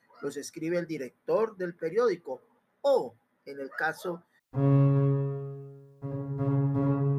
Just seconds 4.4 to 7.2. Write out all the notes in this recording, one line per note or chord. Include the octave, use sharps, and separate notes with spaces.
C#3
C#3
C#3
C#3